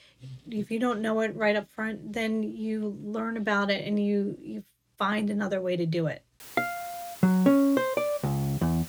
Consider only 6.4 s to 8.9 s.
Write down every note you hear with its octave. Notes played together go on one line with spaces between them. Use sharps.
F5
F#3
C#4
C5
D5
C#2
E2